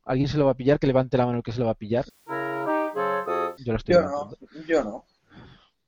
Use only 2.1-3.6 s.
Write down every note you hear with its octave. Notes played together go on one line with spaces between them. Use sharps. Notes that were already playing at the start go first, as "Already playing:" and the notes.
C#3 E4 A#4
D#4 G4
C#3 F#3 G#4 A4 C5 C#5
F2 F#4 G#4 A4 D#6